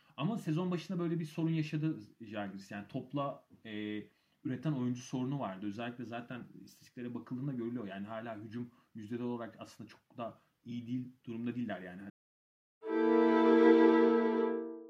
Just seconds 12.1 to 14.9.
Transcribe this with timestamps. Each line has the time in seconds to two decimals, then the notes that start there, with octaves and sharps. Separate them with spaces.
12.85 A#3 E4 G4 A4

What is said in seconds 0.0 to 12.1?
Ama sezon başında böyle bir sorun yaşadı Jalgiris. Yani topla e, üreten oyuncu sorunu vardı. Özellikle zaten istatistiklere bakıldığında görülüyor. Yani hala hücum yüzdeli olarak aslında çok da iyi değil durumda değiller yani.